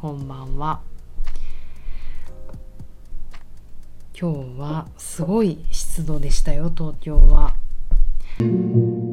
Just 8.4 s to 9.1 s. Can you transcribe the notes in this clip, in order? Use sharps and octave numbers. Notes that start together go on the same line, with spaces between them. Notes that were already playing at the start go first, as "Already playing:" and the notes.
Already playing: A#2 A3
F#3
A#2